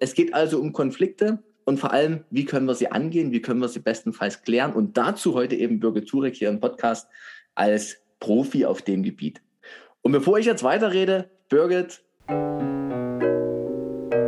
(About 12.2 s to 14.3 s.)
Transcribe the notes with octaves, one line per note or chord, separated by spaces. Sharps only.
D3 G#4 B4 D5 G5
C#3
B2
B2 D#4 F#4 A#4 C#5
C3
B2 A#4 D5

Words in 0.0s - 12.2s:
Es geht also um Konflikte und vor allem, wie können wir sie angehen, wie können wir sie bestenfalls klären. Und dazu heute eben Birgit Turek hier im Podcast als Profi auf dem Gebiet. Und bevor ich jetzt weiterrede, Birgit,